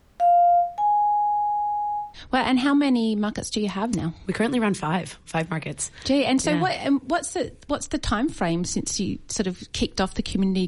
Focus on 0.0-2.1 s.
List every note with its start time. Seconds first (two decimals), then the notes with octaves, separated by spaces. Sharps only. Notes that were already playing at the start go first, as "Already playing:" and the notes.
0.20 F5
0.78 G#5